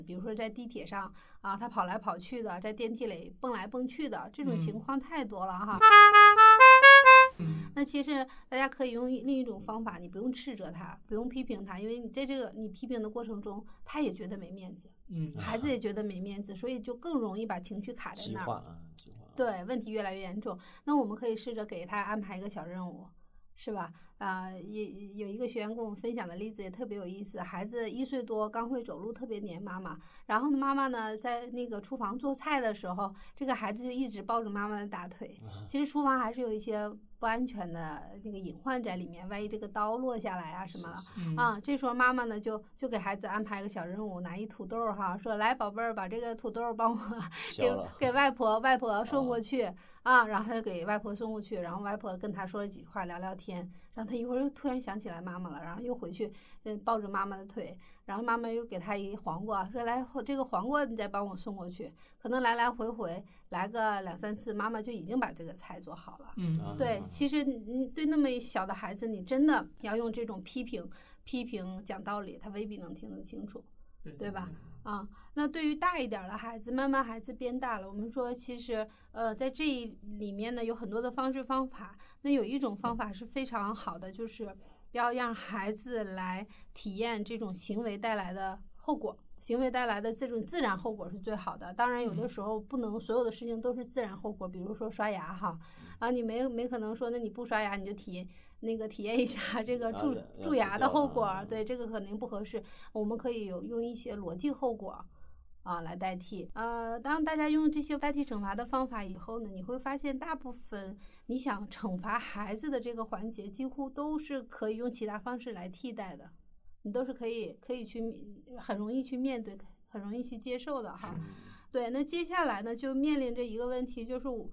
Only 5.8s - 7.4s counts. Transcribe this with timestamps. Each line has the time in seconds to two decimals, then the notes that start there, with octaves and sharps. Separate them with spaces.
5.82 A4
5.90 G#4
6.13 G#4
6.37 A4
6.60 C5
6.83 C#5
7.05 C5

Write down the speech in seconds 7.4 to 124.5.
嗯那其实大家可以用另一种方法，你不用斥责他，不用批评他，因为你在这个你批评的过程中，他也觉得没面子，嗯孩子也觉得没面子，所以就更容易把情绪卡在那对，问题越来越严重。那我们可以试着给他安排一个小任务，是吧？啊、有有一个学员跟我们分享的例子也特别有意思。孩子一岁多，刚会走路，特别黏妈妈。然后呢，妈妈呢在那个厨房做菜的时候，这个孩子就一直抱着妈妈的大腿。其实厨房还是有一些不安全的那个隐患在里面，万一这个刀落下来啊什么的。嗯啊，这时候妈妈呢就就给孩子安排一个小任务，拿一土豆儿哈，说来宝贝儿，把这个土豆儿帮我给给外婆，外婆送过去、啊，然后他就给外婆送过去，然后外婆跟他说了几句话，聊聊天，然后他一会儿又突然想起来妈妈了，然后又回去，嗯，抱着妈妈的腿，然后妈妈又给他一黄瓜，说来这个黄瓜你再帮我送过去，可能来来回回来个两三次，妈妈就已经把这个菜做好了。嗯啊对，其实你对那么小的孩子，你真的要用这种批评、批评讲道理，他未必能听得清楚。对吧？啊，那对于大一点儿的孩子，慢慢孩子变大了，我们说其实呃，在这里面呢有很多的方式方法。那有一种方法是非常好的，就是要让孩子来体验这种行为带来的后果。行为带来的这种自然后果是最好的。当然，有的时候不能所有的事情都是自然后果。比如说刷牙哈，啊，你没没可能说，那你不刷牙你就体那个体验一下这个蛀蛀牙的后果。对，这个肯定不合适。我们可以有用一些逻辑后果啊来代替。呃，当大家用这些代替惩罚的方法以后呢，你会发现大部分你想惩罚孩子的这个环节，几乎都是可以用其他方式来替代的。你都是可以可以去很容易去面对，很容易去接受的哈。对，那接下来呢，就面临着一个问题，就是